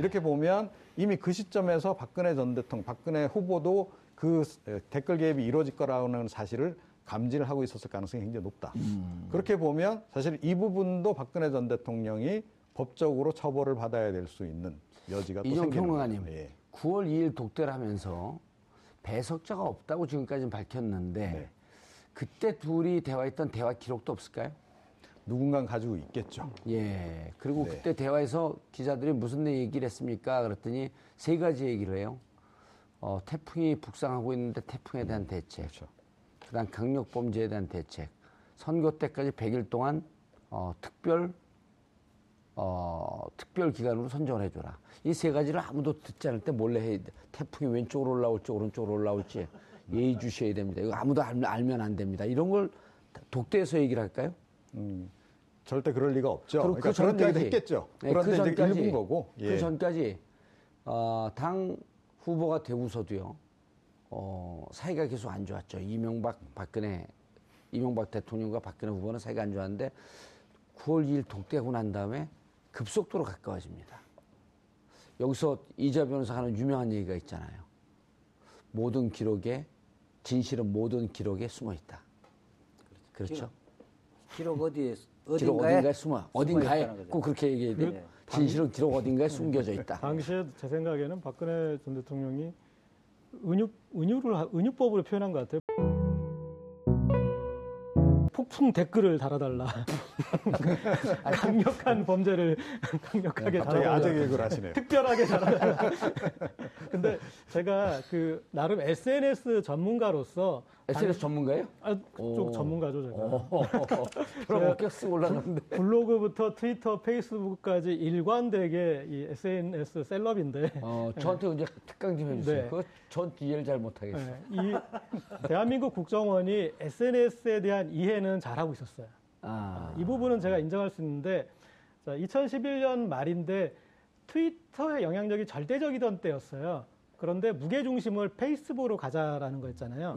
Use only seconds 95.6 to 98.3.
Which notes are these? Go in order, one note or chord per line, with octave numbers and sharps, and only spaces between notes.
A4
E2 D#3 F#3 B4
C#2 B2 F#3
C#5
B4
E2 C#3 E3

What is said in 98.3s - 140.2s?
폭풍 댓글을 달아달라. 강력한 범죄를 강력하게 달아달라. 아재 개그를 하시네요. 특별하게 달아달라. 근데 제가 그, 나름 SNS 전문가로서. SNS 전문가예요? 아, 그쪽 전문가죠, 제가. 그럼 어깨 쓰고 올랐는데. 블로그부터 트위터, 페이스북까지 일관되게 이 SNS 셀럽인데. 어, 저한테 이제 특강 좀 해주세요. 네. 그거 전 이해를 잘 못하겠어요. 네. 이 대한민국 국정원이 SNS에 대한 이해는 잘하고 있었어요. 아. 이 부분은 제가 인정할 수 있는데, 자, 2011년 말인데 트위터의 영향력이 절대적이던 때였어요. 그런데 무게 중심을 페이스북으로 가자라는 거였잖아요.